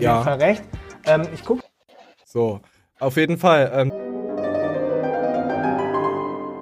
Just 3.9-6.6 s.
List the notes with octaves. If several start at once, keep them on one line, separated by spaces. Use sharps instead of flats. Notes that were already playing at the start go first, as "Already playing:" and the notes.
Already playing: G3 D#5
B3
G#3
G2
D#5
G2 D5
D#5
D#3 D5
C3 C5
D#3 B4
F2 G5
F5
B3 D#5
G#1 F5
G#1 G5
G3 G#5
G3 B5
D3 C6
C6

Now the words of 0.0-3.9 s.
Ja. jeden Fall recht. Ähm, ich gucke So, auf jeden Fall. Ähm,